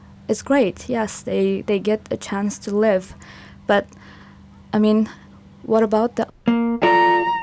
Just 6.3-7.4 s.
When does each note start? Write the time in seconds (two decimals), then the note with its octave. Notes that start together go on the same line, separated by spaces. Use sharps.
6.48 A#3
6.83 F4 A4 D5 A#5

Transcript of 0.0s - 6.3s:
is great. Yes, they, they get a chance to live, but I mean, what about the